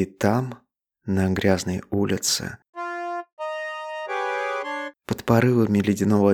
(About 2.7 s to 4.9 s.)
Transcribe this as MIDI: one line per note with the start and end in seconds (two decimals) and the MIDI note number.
2.76 3.20 65
3.40 4.06 75
3.40 4.06 82
4.08 4.62 67
4.08 4.62 68
4.08 4.62 71
4.08 4.62 73
4.08 4.62 86
4.64 4.87 62
4.64 4.87 73
4.64 4.87 84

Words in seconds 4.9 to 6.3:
под порывами ледяного